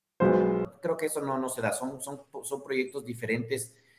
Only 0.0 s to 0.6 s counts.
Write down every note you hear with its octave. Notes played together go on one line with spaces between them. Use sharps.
B1 B2 G#3 B3 C5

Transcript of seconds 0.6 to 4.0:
creo que eso no, no se da, son, son, son proyectos diferentes